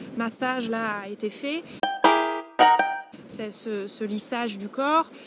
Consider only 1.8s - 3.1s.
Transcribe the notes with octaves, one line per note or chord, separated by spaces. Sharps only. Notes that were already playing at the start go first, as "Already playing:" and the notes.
G5
E4 G4 G#4 A#4
D#4 A#4 F#5 G5 A#5
G5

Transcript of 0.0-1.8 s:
massage là a été fait,